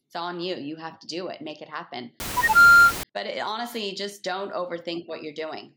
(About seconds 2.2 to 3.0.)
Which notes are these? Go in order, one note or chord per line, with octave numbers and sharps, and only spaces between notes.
B5
A#6
A5
F6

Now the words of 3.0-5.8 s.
But it, honestly, just don't overthink what you're doing.